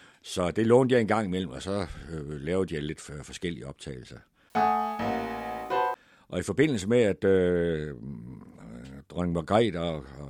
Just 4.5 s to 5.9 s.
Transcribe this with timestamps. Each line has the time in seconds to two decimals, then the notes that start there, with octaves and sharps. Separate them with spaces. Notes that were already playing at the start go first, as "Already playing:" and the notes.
4.55 A3 F#5 G#5 D#6
4.99 A1 A#3
5.70 F#4 B4 C5 A5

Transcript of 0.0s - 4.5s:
så det lånte jeg en gang imellem, og så øh, lavede jeg lidt forskellige optagelser.